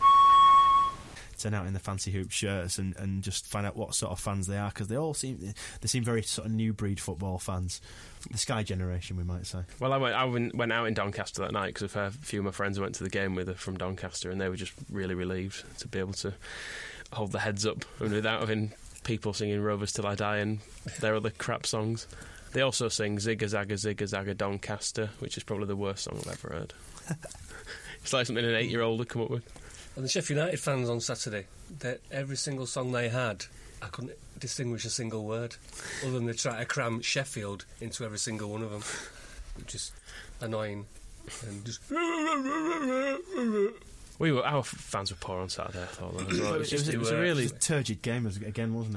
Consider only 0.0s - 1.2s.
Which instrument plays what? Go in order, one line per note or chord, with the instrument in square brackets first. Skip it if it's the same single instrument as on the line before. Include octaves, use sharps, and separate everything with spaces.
[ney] C#6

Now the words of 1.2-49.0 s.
turn out in the fancy hoop shirts and, and just find out what sort of fans they are because they all seem they seem very sort of new breed football fans, the Sky generation, we might say. Well, I went. I went, went out in Doncaster that night because a few of my friends went to the game with her from Doncaster, and they were just really relieved to be able to hold their heads up and without having people singing "Rovers Till I Die" and their other crap songs. They also sing "Zigga Zagga Zigga Zagga Doncaster," which is probably the worst song I've ever heard. It's like something an eight-year-old would come up with. And the Sheffield United fans on Saturday, that every single song they had, I couldn't distinguish a single word, other than they try to cram Sheffield into every single one of them, which is annoying. And just We were our fans were poor on Saturday. I thought. Though, as well. It was, It was, just, it was a a really really turgid game again, wasn't